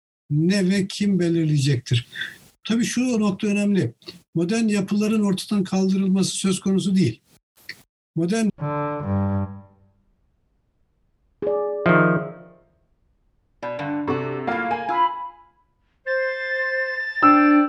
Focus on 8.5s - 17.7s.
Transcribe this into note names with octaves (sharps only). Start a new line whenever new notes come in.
D3
G2
G#4 D5
D#3 F3 E5
B2 D5
G2 D3
C3 D4 F#4 A4 C#6
A2 F#3 A#3 F4 F5
A#3 G#5
F4 B5 E6 G#6
C5 A6
D4 C5 D5 G5 E6